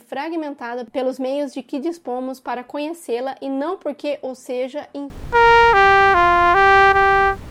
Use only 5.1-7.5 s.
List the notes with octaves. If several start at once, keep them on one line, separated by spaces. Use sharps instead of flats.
A#4
G4
F4
G4
G4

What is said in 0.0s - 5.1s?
fragmentada fragmentada pelos meios de que dispomos para conhecê-la e não porque ou seja em